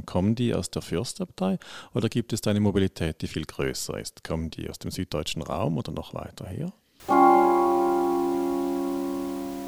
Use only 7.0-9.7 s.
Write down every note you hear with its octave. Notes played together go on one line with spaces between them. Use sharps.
G3 C#4 F4